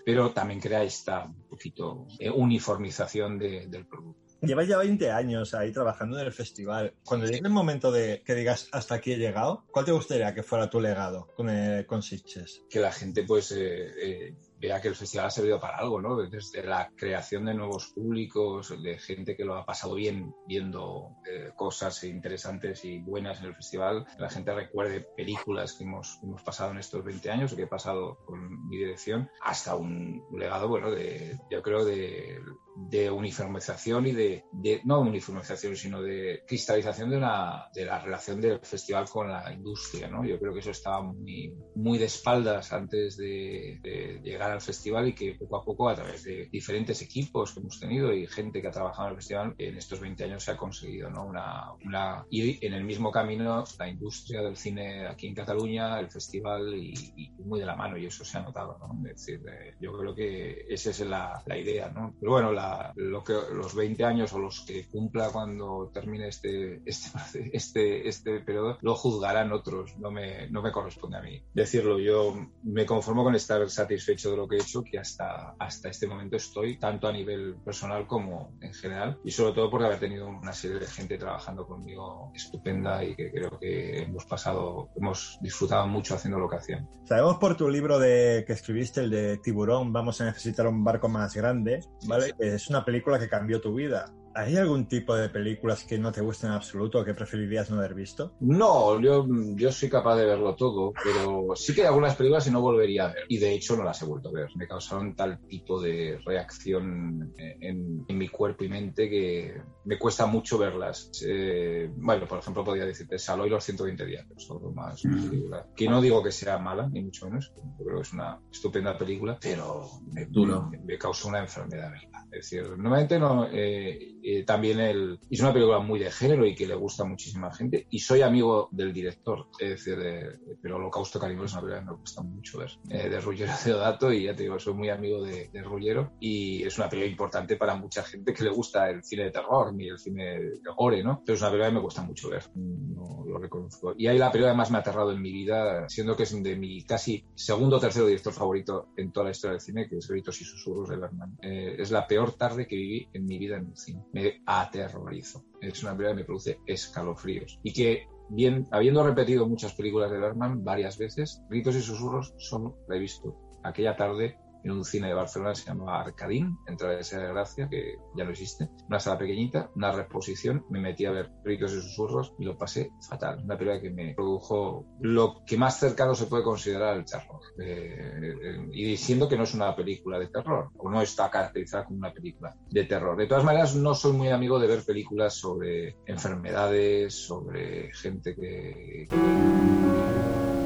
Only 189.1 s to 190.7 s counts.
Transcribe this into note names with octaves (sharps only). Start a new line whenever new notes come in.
E3 F#3
G2
G2
C#4
A#2
C#4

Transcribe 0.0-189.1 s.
Pero también crea esta un poquito eh, uniformización de, del producto. Llevas ya 20 años ahí trabajando en el festival. Cuando llegue el momento de que digas hasta aquí he llegado, ¿cuál te gustaría que fuera tu legado con, eh, con Sitches? Que la gente pues eh, eh, vea que el festival ha servido para algo, ¿no? Desde la creación de nuevos públicos, de gente que lo ha pasado bien viendo eh, cosas interesantes y buenas en el festival, que la gente recuerde películas que hemos, hemos pasado en estos 20 años, que he pasado con mi dirección, hasta un legado, bueno, de, yo creo, de, de uniformización y de, de, no uniformización, sino de cristalización de, una, de la relación del festival con la industria, ¿no? Yo creo que eso estaba muy, muy de espaldas antes de, de llegar al festival y que poco a poco a través de diferentes equipos que hemos tenido y gente que ha trabajado en el festival en estos 20 años se ha conseguido ¿no? una, una ir en el mismo camino la industria del cine aquí en Cataluña, el festival y, y muy de la mano y eso se ha notado. ¿no? Es decir, eh, yo creo que esa es la, la idea. ¿no? Pero bueno, la, lo que, los 20 años o los que cumpla cuando termine este, este, este, este periodo lo juzgarán otros, no me, no me corresponde a mí decirlo. Yo me conformo con estar satisfecho de lo que he hecho que hasta, hasta este momento estoy, tanto a nivel personal como en general, y sobre todo porque haber tenido una serie de gente trabajando conmigo estupenda y que creo que hemos pasado, hemos disfrutado mucho haciendo lo que hacían. Sabemos por tu libro de que escribiste, el de Tiburón, vamos a necesitar un barco más grande, ¿vale? Es una película que cambió tu vida. ¿Hay algún tipo de películas que no te gusten en absoluto o que preferirías no haber visto? No, yo, yo soy capaz de verlo todo, pero sí que hay algunas películas que no volvería a ver. Y de hecho no las he vuelto a ver. Me causaron tal tipo de reacción en, en mi cuerpo y mente que me cuesta mucho verlas. Eh, bueno, por ejemplo, podría decirte Salo y los 120 días, pero solo más película. Que no digo que sea mala, ni mucho menos. Yo creo que es una estupenda película, pero me, me, me causa una enfermedad, ¿verdad? Es decir, normalmente no... Eh, eh, también el, es una película muy de género y que le gusta a muchísima gente. Y soy amigo del director, es decir, de, pero Holocausto Caníbal es una película que me gusta mucho ver, eh, de Ruggiero Deodato, y ya te digo, soy muy amigo de, de Ruggiero, y es una película importante para mucha gente que le gusta el cine de terror, ni el cine de gore, ¿no? Pero es una película que me gusta mucho ver, no lo reconozco. Y ahí la película que más me ha aterrado en mi vida, siendo que es de mi casi segundo o tercero director favorito en toda la historia del cine, que es Gritos y Susurros de Bergman. Eh, es la peor tarde que viví en mi vida en el cine. Me aterrorizo. Es una película que me produce escalofríos. Y que, bien, habiendo repetido muchas películas de Bergman varias veces, Gritos y Susurros solo la he visto aquella tarde en un cine de Barcelona que se llamaba Arcadín, en Travesía de Gracia, que ya no existe. Una sala pequeñita, una reposición, me metí a ver Gritos y Susurros y lo pasé fatal. Una película que me produjo lo que más cercano se puede considerar el terror. Eh, y diciendo que no es una película de terror, o no está caracterizada como una película de terror. De todas maneras, no soy muy amigo de ver películas sobre enfermedades, sobre gente que,